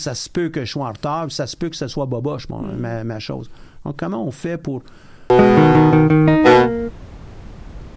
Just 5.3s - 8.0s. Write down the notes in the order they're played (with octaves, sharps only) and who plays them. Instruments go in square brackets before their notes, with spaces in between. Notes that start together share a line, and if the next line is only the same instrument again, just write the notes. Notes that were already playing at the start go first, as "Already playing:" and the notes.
Already playing: [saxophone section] B2
[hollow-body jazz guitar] G#3
D#3
D#3
D#3
D#3
D#4
[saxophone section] B2 [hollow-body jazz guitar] A#3